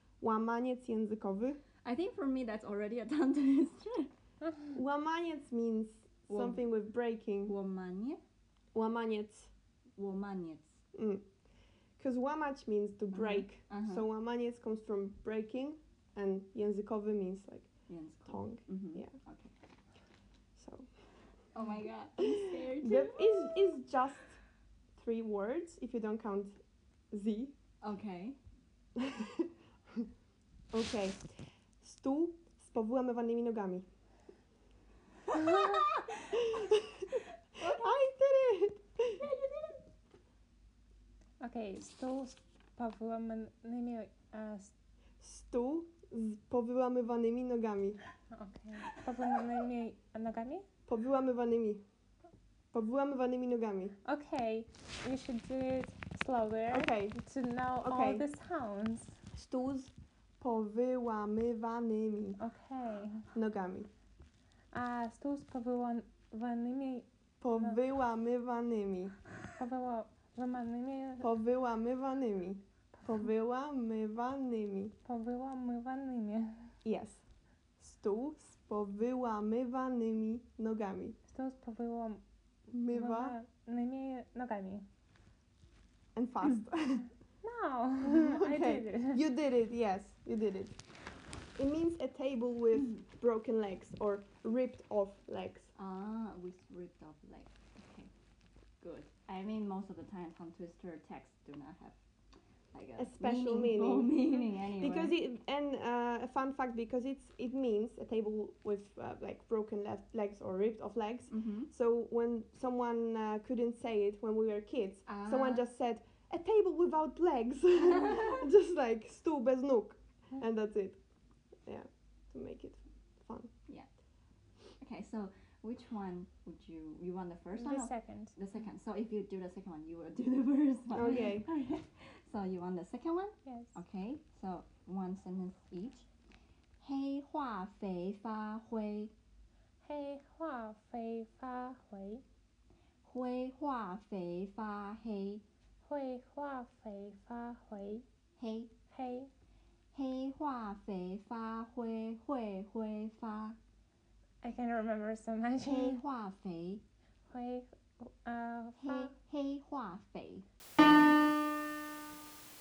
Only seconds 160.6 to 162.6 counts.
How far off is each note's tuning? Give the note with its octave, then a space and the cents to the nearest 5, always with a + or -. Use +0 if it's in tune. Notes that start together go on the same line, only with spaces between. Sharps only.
D4 +35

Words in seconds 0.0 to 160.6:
łamaniec językowy. I think for me that's already a tongue twister. Łamaniec means something with breaking. Łamanie, Łamaniec. łamaniec. Mm. Because łamać means to Uh-huh, break. uh-huh. So łamaniec comes from breaking and językowy means like Językowy. tongue. Mhm. Yeah. Okay. So Oh my god, I'm scared the too. is is just three words if you don't count z. Okay. Okay. Stół z powyłamywanymi nogami. I did it! Okay, stół z powyłamanymi... Uh, Stół z powyłamywanymi nogami. okay. Powyłamanymi nogami? Powyłamywanymi. Powyłamywanymi nogami. Okay, you should do it slower Okay. to know all Okay. the sounds. Stół z powyłamywanymi Okay. nogami. A stół z powyłamanymi... Powyłamywanymi. Powyłamanymi... Powyłamywanymi. Powyłamywanymi. Powyłamywanymi. Yes. Stół z powyłamywanymi nogami. Stół z powyłamanymi Mywa nogami. And fast. No, I Okay. did it. you did it, yes, you did it. It means a table with broken legs or ripped off legs. Ah, with ripped off legs. Okay, good. I mean, most of the time, tongue twister texts do not have like a, A special meaningful meaning. meaning anyway. Because it and uh, a fun fact because it's it means a table with uh, like broken left legs or ripped off legs. hmm So when someone uh, couldn't say it when we were kids, someone Ah. just said a table without legs, just like stół bez nóg, and that's it. Yeah, to make it fun. Yeah. Okay, so which one would you you want the first The one? or second. The second. So if you do the second one, you will do the first one. Okay. Okay. So you want the second one? Yes. Okay. So one sentence each. 黑化肥发灰，黑化肥发灰，灰化肥发黑，会化肥发灰，黑黑黑化肥发灰会挥发，I can remember so much. 黑化肥会呃黑发黑化肥